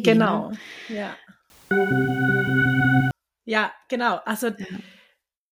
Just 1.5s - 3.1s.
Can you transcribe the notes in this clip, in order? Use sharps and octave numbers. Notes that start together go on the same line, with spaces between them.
G3 F#5
C3
C3
G3
C3
C3
C3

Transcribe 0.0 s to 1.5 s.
Genau. Ne? Ja.